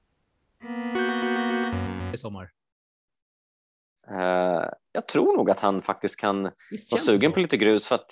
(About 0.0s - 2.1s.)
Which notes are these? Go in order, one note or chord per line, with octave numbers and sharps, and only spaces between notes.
A#3 B3
F#4 G6
F#2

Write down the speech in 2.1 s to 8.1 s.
i sommar? Uh, jag tror nog att han faktiskt kan vara sugen på lite grus för att